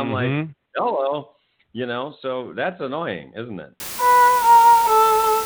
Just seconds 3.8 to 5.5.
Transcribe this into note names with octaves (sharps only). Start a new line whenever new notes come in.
B4
A#4
A4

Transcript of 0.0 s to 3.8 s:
I'm like, mm-hmm. hello, you know. So that's annoying, isn't it?